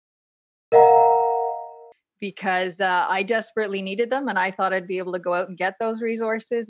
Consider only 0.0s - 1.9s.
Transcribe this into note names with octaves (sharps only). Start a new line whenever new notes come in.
A#4 D#5 F5 F#5 A#5